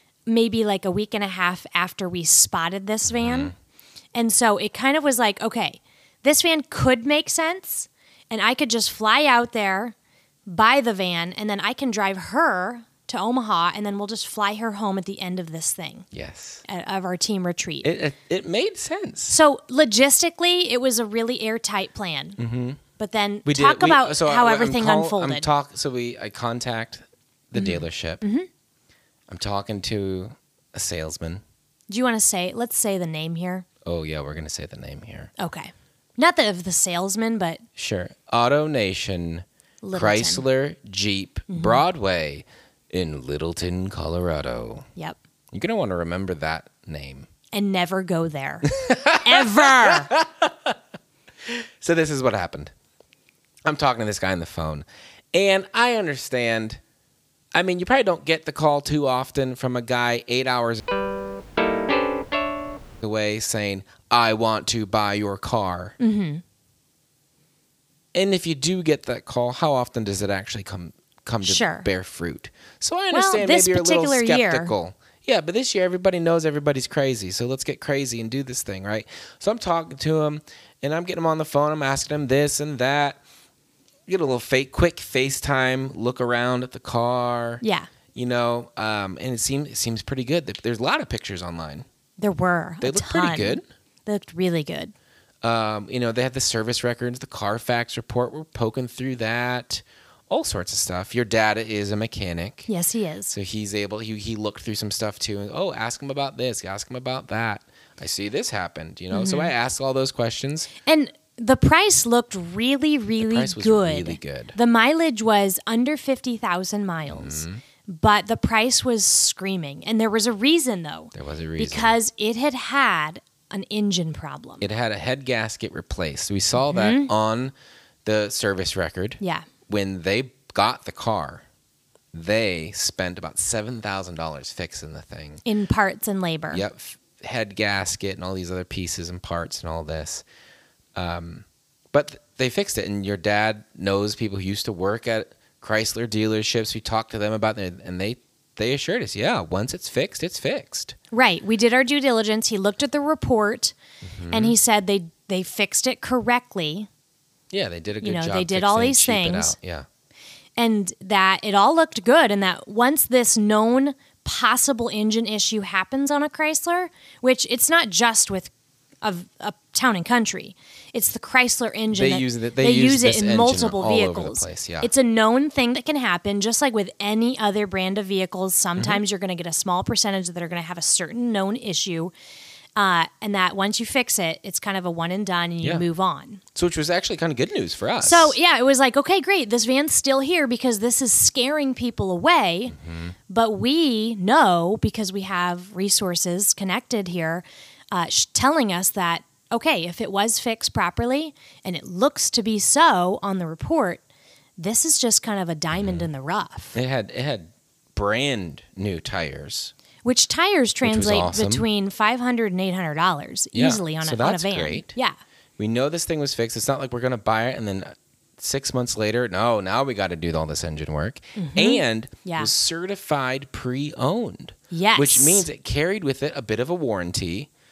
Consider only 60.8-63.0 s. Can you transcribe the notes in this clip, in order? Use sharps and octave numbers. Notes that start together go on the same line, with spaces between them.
G3 B4
G3 A#3 D#4 E4 A4
C#4 D4 G4 A4 B4 C5
D4 C#5 E5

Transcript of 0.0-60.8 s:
maybe like a week and a half after we spotted this van. Mm-hmm. And so it kind of was like, okay, this van could make sense, and I could just fly out there, buy the van, and then I can drive her to Omaha, and then we'll just fly her home at the end of this thing Yes. uh, of our team retreat. It, it it made sense. so logistically, it was a really airtight plan. But then Mm-hmm. We talk did, we- about so how I- everything call- unfolded. I'm talk. So we I contact the Mm-hmm. dealership. I'm talking to a salesman. Do you want to say? Let's say the name here. Oh yeah, we're gonna say the name here. Okay, not the of the salesman, but Sure. Auto Nation, Littleton. Chrysler, Jeep, Broadway in Littleton, Colorado. Yep. You're gonna want to remember that name. And never go there, ever. So this is what happened. I'm talking to this guy on the phone, and I understand. I mean, you probably don't get the call too often from a guy eight hours